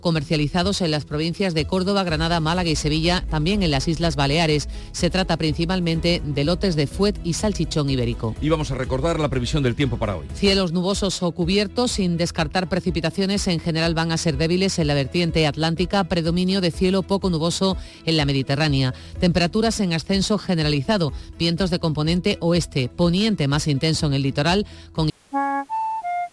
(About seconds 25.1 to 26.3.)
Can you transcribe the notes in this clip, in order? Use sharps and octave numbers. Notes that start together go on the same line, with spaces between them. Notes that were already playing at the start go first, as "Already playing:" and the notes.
C#4
A5
F5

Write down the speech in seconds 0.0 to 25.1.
comercializados en las provincias de Córdoba, Granada, Málaga y Sevilla, también en las Islas Baleares. Se trata principalmente de lotes de fuet y salchichón ibérico. Y vamos a recordar la previsión del tiempo para hoy. Cielos nubosos o cubiertos, sin descartar precipitaciones, en general van a ser débiles en la vertiente atlántica, predominio de cielo poco nuboso en la Mediterránea. Temperaturas en ascenso generalizado, vientos de componente oeste, poniente más intenso en el litoral, con